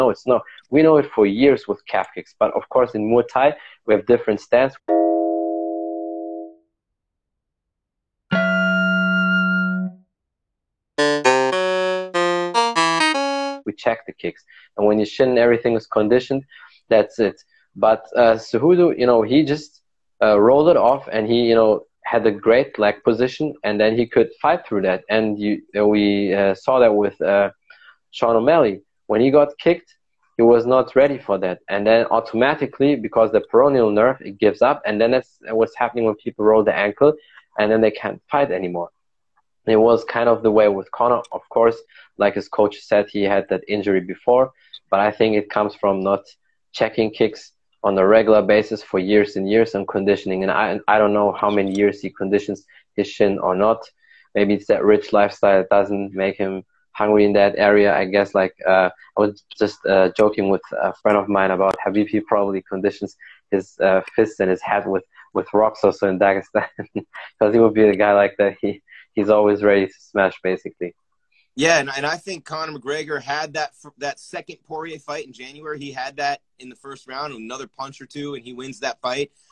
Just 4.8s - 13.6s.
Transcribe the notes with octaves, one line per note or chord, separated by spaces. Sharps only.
E4 G#4 C5 D#5 F5
F#3 E5 F6
D3
C3
F#3
F3
A#3
E3
D#4
C#4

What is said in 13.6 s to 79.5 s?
We check the kicks, and when you shin everything is conditioned, that's it. But uh, Cejudo, you know, he just uh, rolled it off, and he, you know, had a great leg position, and then he could fight through that. And you, we uh, saw that with uh, Sean O'Malley when he got kicked, he was not ready for that, and then automatically because the peroneal nerve it gives up, and then that's what's happening when people roll the ankle, and then they can't fight anymore. It was kind of the way with Conor. Of course, like his coach said, he had that injury before, but I think it comes from not checking kicks on a regular basis for years and years and conditioning. And I, I don't know how many years he conditions his shin or not. Maybe it's that rich lifestyle that doesn't make him hungry in that area. I guess like uh, I was just uh, joking with a friend of mine about Khabib. He probably conditions his uh, fists and his head with with rocks also in Dagestan because he would be a guy like that. He he's always ready to smash basically. Yeah, and, and I think Conor McGregor had that that second Poirier fight in January. He had that in the first round, another punch or two, and he wins that fight.